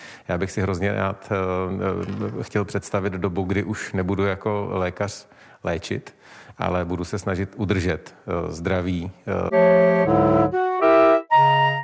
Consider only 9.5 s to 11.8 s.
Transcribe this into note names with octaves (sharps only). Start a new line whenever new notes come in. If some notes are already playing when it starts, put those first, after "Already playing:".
F3 A3 G4 C#5
C#2 G#2 D3 F#3 E4
F#4
E4 G4 A#4 E5
C#3 D#5 A#5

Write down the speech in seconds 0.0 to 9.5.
Já bych si hrozně rád chtěl představit dobu, kdy už nebudu jako lékař léčit, ale budu se snažit udržet eh, zdraví, eh,